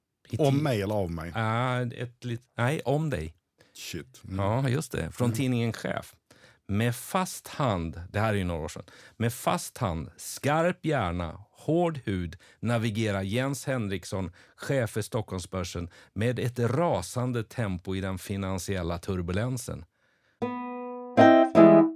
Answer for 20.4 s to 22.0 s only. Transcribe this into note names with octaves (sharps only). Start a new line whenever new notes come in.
B3
C4 E4 D#5 E5 G5
E3 G3 G#3 B3 E4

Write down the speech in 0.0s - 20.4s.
Om mig eller av mig? Uh, ett lit, nej, om dig. Shit. Mm. Ja, just det. Från mm. tidningen Chef. Med fast hand, det här är ju några år sedan, med fast hand, skarp hjärna, hård hud navigerar Jens Henriksson, chef för Stockholmsbörsen, med ett rasande tempo i den finansiella turbulensen.